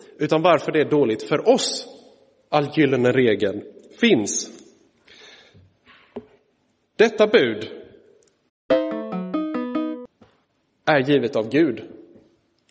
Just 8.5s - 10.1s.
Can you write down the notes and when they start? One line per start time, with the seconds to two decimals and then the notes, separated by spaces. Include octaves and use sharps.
8.70 D#4 C5 E5
8.91 A3
9.12 F#3
9.34 D#4
9.54 B3
9.75 D#4